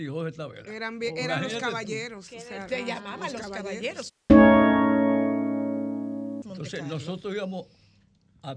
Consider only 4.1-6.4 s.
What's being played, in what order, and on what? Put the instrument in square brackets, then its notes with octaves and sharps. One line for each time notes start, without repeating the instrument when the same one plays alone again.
[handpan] A3 C#4 D#4 C#5